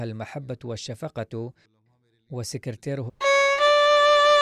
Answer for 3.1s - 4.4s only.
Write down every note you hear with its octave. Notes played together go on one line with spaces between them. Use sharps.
C#5
D5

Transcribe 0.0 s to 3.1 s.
المحبة والشفقة وسكرتيره